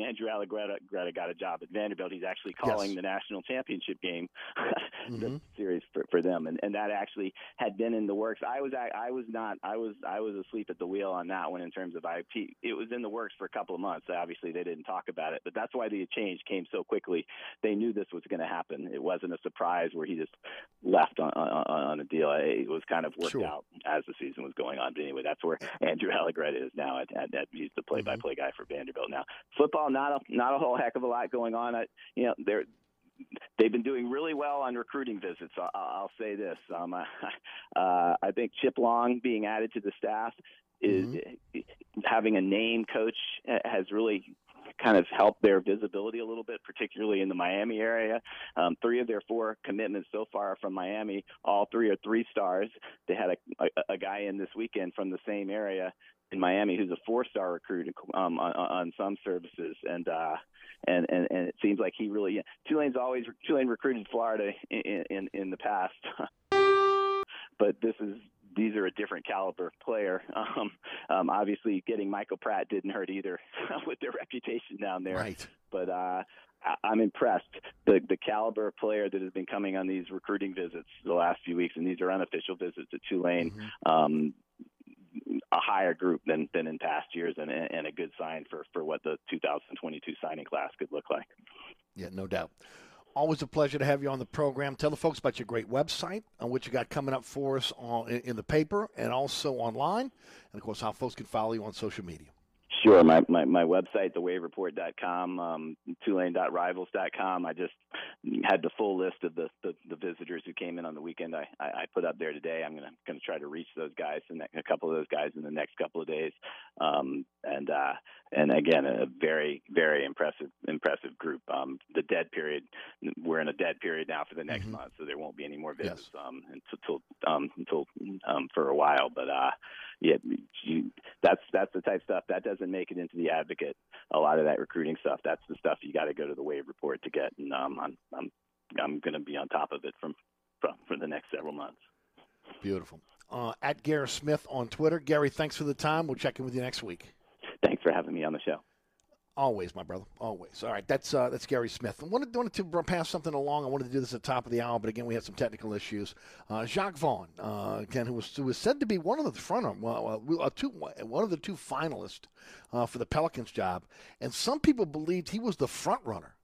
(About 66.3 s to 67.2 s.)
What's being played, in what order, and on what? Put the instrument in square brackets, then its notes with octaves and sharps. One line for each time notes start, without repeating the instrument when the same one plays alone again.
[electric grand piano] G4